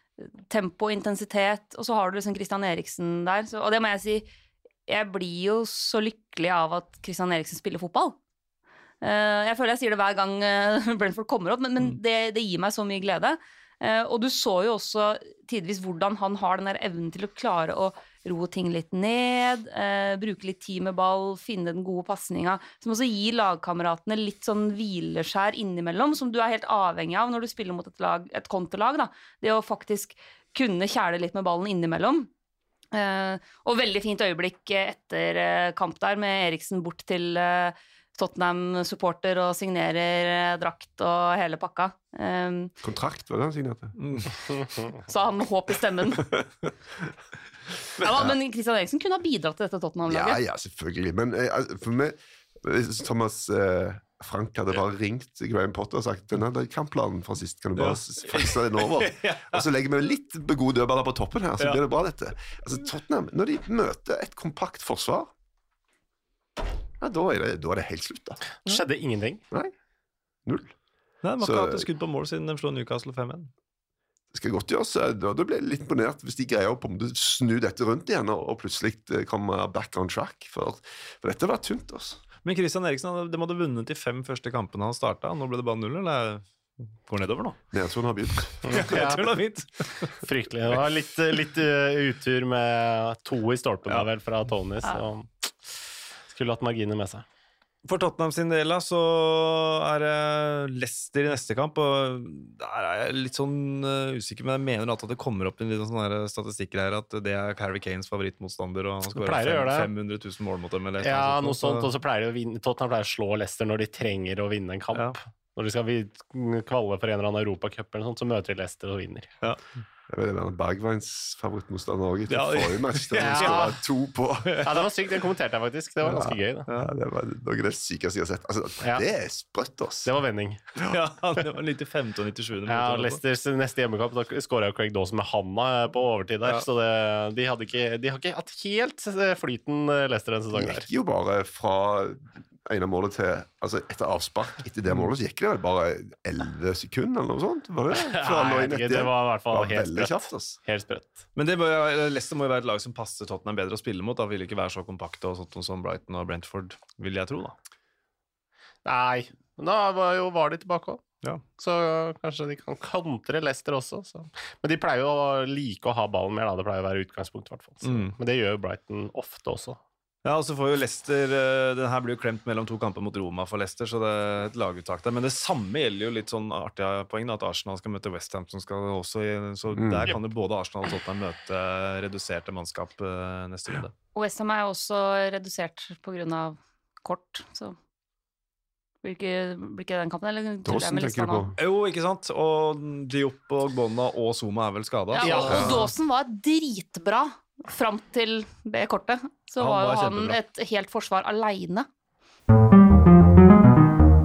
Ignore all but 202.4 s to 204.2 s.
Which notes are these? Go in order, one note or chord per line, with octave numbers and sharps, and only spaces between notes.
A2
G3
D#2
F3
F2
F#3
G#3
B2
D#3
D#2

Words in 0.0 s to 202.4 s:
tempo intensitet, og så har du liksom Christian Eriksen der. Så, og det må jeg si, jeg blir jo så lykkelig av at Christian Eriksen spiller fotball. Eh, jeg føler jeg sier det hver gang eh, Brentford kommer opp, men, men det, det gir meg så mye glede. Eh, og du så jo også tidvis hvordan han har den der evnen til å klare å roe ting litt ned, bruke litt tid med ball, finne den gode pasninga, som også gir lagkameratene litt sånn hvileskjær innimellom, som du er helt avhengig av når du spiller mot et, lag, et kontolag. Da. Det å faktisk kunne kjæle litt med ballen innimellom. Og veldig fint øyeblikk etter kamp der, med Eriksen bort til Tottenham-supporter og signerer eh, drakt og hele pakka. Um, Kontrakt, var det han signerte? så han med håp i stemmen. ja, men Christian Eriksen kunne ha bidratt til dette Tottenham-laget. ja, selvfølgelig. Men eh, for meg Thomas eh, Frank hadde bare ringt Graham Potter og sagt denne kampplanen fra sist, kan du bare Ja. fakse den over? Og så legger vi litt gode dødballer på toppen her, så Ja. blir det bra, dette. Altså, Tottenham, når de møter et kompakt forsvar, ja, da, er det, da er det helt slutt, da. Det skjedde ingenting. Nei. Null. Nei, De har ikke hatt et skudd på mål siden de slo Newcastle 5-1. Det skal godt gjøres. eh, Da, da blir jeg litt imponert hvis de greier å på en måte snu dette rundt igjen og, og plutselig eh, komme back on track, for, for dette var tynt, altså. Men Christian Eriksen hadde- de hadde vunnet de fem første kampene han starta. Nå ble det bare null, eller går nedover nå? Nedturen har begynt. Jeg tror det er fint. Fryktelig. Det var litt, litt uh, utur med to i stolpen Ja. da vel fra Tony, så skulle hatt marginer med seg. For Tottenham sin del så er det Leicester i neste kamp, og der er jeg litt sånn eh, usikker, men jeg mener at det kommer opp en liten sånn statistikker her at det er Harry Kanes favorittmotstander, og han det. 500 000 mål mot dem, eller Ja, eller noe sånt, og så pleier vinne, Tottenham pleier å slå Leicester når de trenger å vinne en kamp. Ja. Når de skal kvalle for en eller annen europacup, så møter de Leicester og vinner. Ja. Det er vel Bergveins favorittmotstander òg etter Ja. forrige match. Der Ja. han være to på. Ja, det var sykt. Det kommenterte jeg faktisk. Det var ganske gøy. Da. Ja, det var noe av det sykeste jeg har sett. Altså, Ja. Det er sprøtt, ass. det var vending. Ja, det var 95. og 97. Ja. Leicesters neste hjemmekamp, da skåra Craig Dawson med handa på overtid der, Ja. så det, de, hadde ikke, de har ikke hatt helt flyten eh, Leicester denne Det sesongen her. gikk jo bare fra ene målet til Altså, etter avspark etter det målet, så gikk det vel bare 11 sekunder, eller noe sånt? Var det? Fra Nei, ikke, det var i hvert fall helt veldig sprøtt. Helt sprøtt. Men det må jo, Leicester må jo være et lag som passer Tottenham bedre å spille mot. Da vil ikke være så kompakte og sånt som Brighton og Brentford, vil jeg tro. da. Nei, da var, jo, var de tilbake òg. Ja. Så kanskje de kan kantre Leicester også. Så. Men de pleier jo å like å ha ballen mer, da. Det pleier å være utgangspunktet, i hvert fall. Mm. Men det gjør jo Brighton ofte også. Ja, og så får jo Leicester eh, Den her blir jo klemt mellom to kamper mot Roma for Leicester, så det er et laguttak der. Men det samme gjelder jo litt sånn artige poeng, at Arsenal skal møte Westham, som skal også i- Så der kan jo både Arsenal og Tottenham møte reduserte mannskap eh, neste runde. Og Westham er jo også redusert pga. kort, så blir ikke, blir ikke den kampen, eller Dåsen Dawson tenker du på. Jo, ikke sant? Og Diop og Gbonna og Zuma er vel skada. Ja, Ja. og, og Dawson var dritbra fram til det kortet. Så Han var jo han kjempebra. et helt forsvar aleine.